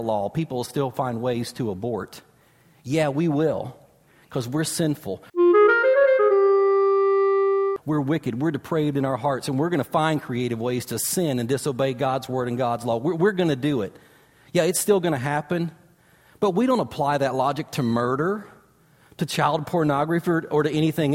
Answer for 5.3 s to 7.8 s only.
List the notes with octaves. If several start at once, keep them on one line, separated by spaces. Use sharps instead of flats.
F4
G#4
A#4
C5
C#5
C5
G#4
G4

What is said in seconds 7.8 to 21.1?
we're wicked, we're depraved in our hearts, and we're going to find creative ways to sin and disobey God's word and God's law. We're, we're going to do it. Yeah, it's still going to happen, but we don't apply that logic to murder, to child pornography, or, or to anything